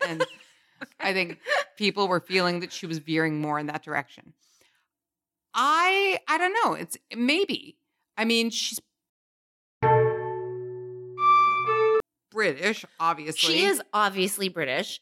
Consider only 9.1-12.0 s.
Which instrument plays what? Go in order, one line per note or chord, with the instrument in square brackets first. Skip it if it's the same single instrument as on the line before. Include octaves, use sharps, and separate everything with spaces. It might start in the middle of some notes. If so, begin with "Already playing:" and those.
[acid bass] B2 [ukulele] A4
[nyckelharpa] D6
A4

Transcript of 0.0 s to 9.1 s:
And I think people were feeling that she was veering more in that direction. I I don't know. It's maybe. I mean, she's